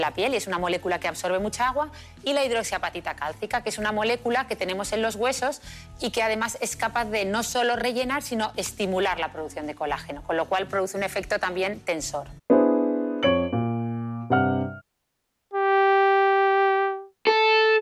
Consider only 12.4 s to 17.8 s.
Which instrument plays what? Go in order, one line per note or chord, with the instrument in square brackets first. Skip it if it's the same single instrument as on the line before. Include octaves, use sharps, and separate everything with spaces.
[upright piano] B3 D4 E4 G#4 C5
F2 C#5 D7 F#7
A#2
G2 C3 F#5 F6
[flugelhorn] G4
[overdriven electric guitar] A4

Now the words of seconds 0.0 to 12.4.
la piel y es una molécula que absorbe mucha agua, y la hidroxiapatita cálcica, que es una molécula que tenemos en los huesos y que además es capaz de no solo rellenar, sino estimular la producción de colágeno, con lo cual produce un efecto también tensor.